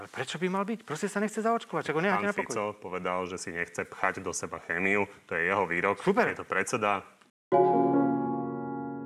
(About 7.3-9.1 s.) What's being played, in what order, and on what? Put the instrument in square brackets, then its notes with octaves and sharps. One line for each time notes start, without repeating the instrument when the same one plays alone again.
[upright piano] C#3 F3 [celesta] F#4 C#5 F5 G#5
[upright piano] A#3 C#4
A#3 C#4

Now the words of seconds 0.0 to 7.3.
Ale prečo by mal byť? Proste sa nechce zaočkovať, čak ho Pán. Fico povedal, že si nechce pchať do seba chémiu. To je jeho výrok. Super. Je to predseda